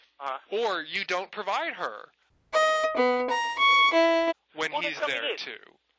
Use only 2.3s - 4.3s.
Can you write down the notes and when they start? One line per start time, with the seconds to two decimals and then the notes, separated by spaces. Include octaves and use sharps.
2.53 D#5
2.95 B3
3.30 A#5
3.59 C#6
3.93 E4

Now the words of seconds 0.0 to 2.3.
uh-huh. or you don't provide her